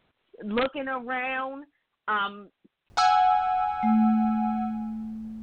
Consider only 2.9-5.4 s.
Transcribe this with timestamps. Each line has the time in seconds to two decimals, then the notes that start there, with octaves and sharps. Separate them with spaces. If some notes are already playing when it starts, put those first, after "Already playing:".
2.97 F#5 G#5 E6
3.83 A3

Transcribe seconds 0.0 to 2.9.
looking around, um,